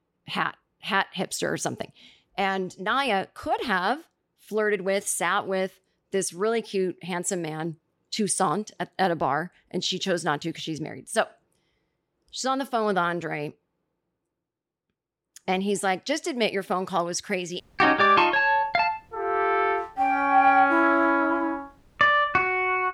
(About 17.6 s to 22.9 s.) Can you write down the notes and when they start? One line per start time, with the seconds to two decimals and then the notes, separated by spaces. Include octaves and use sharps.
17.80 C#4 D#4 F#4 G4
17.98 G#3 G4 D5 D6
18.17 D#4 F4 A5 C6 C#6
18.33 C#5 A5
18.75 F5 A5
19.13 F4 G4 A4
19.98 C#4 G5
20.70 E4
22.01 D5
22.35 F#4